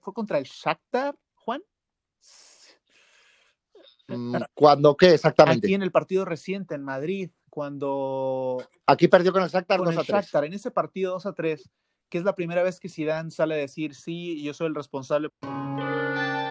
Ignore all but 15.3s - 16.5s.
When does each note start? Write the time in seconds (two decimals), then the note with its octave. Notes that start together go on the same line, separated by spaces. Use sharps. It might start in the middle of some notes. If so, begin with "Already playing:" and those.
15.43 C#3 G#4 C6
15.78 D4 A#4 C5
16.14 G5 A5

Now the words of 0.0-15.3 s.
¿Fue contra el Shakhtar, ¿Cuándo qué exactamente? Aquí en el partido reciente en Madrid, cuando... Aquí perdió con el Shakhtar 2 a 3. en ese partido 2 a 3, que es la primera vez que Zidane sale a decir, sí, yo soy el responsable